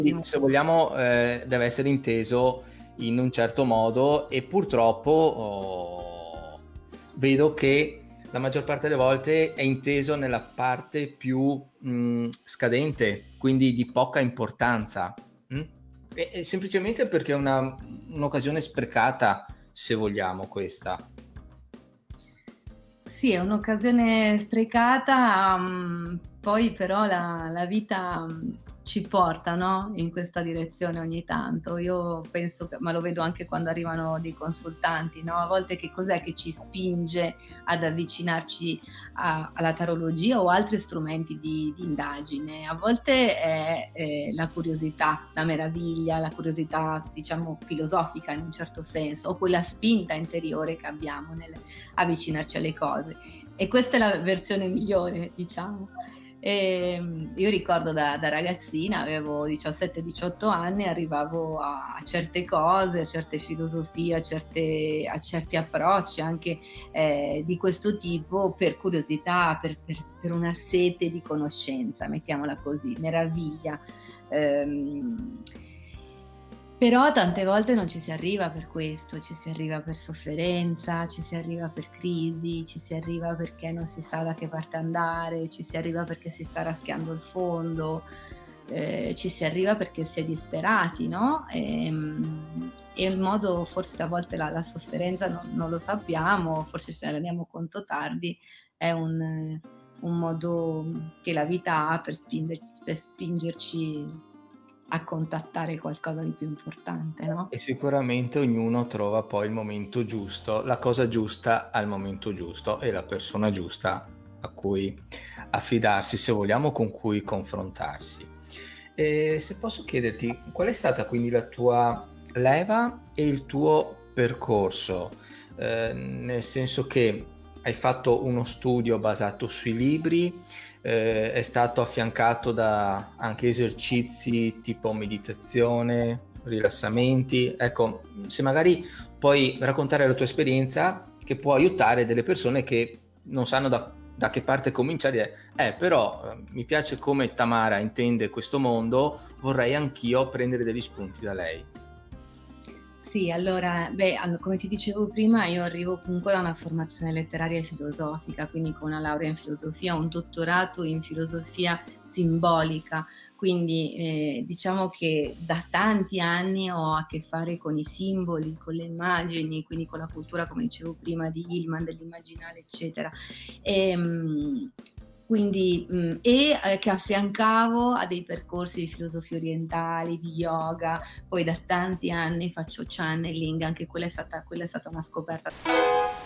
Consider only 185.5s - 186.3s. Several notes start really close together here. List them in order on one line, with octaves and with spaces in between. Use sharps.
E4 B3 C5 G#4